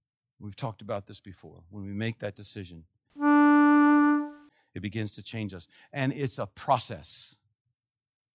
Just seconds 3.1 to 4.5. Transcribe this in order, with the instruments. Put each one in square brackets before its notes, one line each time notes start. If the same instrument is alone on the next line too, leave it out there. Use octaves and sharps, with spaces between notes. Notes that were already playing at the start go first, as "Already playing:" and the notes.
[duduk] D4